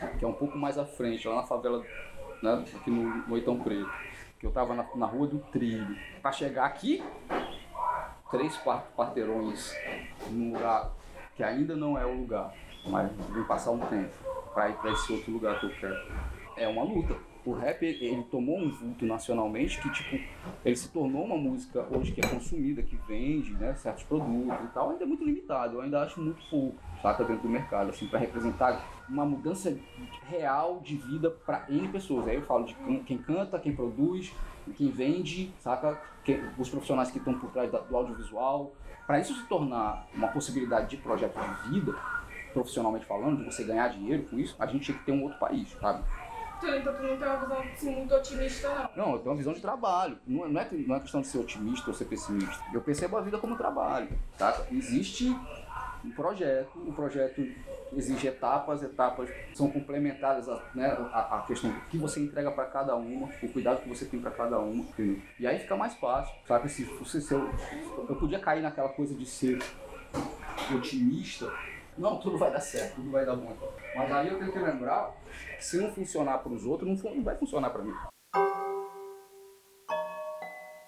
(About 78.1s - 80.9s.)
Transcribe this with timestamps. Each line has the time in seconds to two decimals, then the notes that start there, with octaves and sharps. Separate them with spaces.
78.34 G4 G#4 C#5 G5 B5 D#6
79.89 D#5 A#5 C#6
80.42 F#5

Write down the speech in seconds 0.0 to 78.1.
que é um pouco mais à frente, lá na favela, né, aqui no, no Oitão Preto, que eu estava na, na rua do Trilho, para chegar aqui, três, quarteirões num lugar que ainda não é o lugar, mas vem passar um tempo para ir para esse outro lugar que eu quero. É uma luta. O rap ele tomou um vulto nacionalmente que tipo ele se tornou uma música hoje que é consumida, que vende, né, certos produtos e tal, ainda é muito limitado. Eu ainda acho muito pouco, saca dentro do mercado assim para representar uma mudança real de vida para N pessoas. Aí eu falo de quem canta, quem produz, quem vende, saca? Quem, os profissionais que estão por trás do audiovisual. Para isso se tornar uma possibilidade de projeto de vida, profissionalmente falando, de você ganhar dinheiro com isso, a gente tinha que ter um outro país, sabe? Então tu não tem uma visão assim, muito otimista, não? Não, eu tenho uma visão de trabalho. Não, não, é, não é questão de ser otimista ou ser pessimista. Eu percebo a vida como trabalho, tá? Existe um projeto, o projeto exige etapas, etapas são complementadas a, né, a, a questão que você entrega para cada uma, o cuidado que você tem para cada uma, entendeu? E aí fica mais fácil, sabe? Se, se, se eu, eu podia cair naquela coisa de ser otimista, não, tudo vai dar certo, tudo vai dar bom. Mas aí eu tenho que lembrar que se não funcionar para os outros, não, vai funcionar para mim.